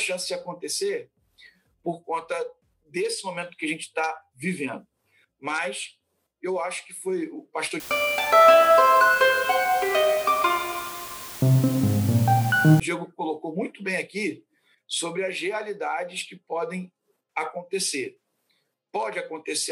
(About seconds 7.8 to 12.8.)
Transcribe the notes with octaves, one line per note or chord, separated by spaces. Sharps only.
D5
A5
E5
E4
C5
F#6
C5
F#5
G4
D#5
D6
F4
C3
C4
G#2
A#2
G5
F#6
D#3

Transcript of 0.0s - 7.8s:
chance de acontecer por conta desse momento que a gente está vivendo. Mas eu acho que foi o pastor